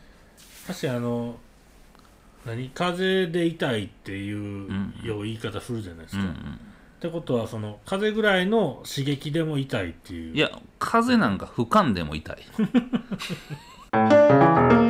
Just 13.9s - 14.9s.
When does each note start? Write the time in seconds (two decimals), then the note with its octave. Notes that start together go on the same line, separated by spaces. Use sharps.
13.93 A2
14.10 D4
14.30 C#3
14.41 E3
14.56 E1
14.70 A#3